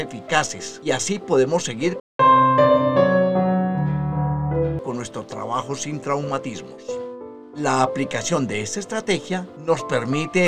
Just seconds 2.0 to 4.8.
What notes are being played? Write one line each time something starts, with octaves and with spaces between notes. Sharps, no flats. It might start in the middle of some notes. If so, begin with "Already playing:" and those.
C3 C5
C3 D5
F#3 C#5
F#3
D2
D2
E3 B4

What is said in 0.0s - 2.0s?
eficaces y así podemos seguir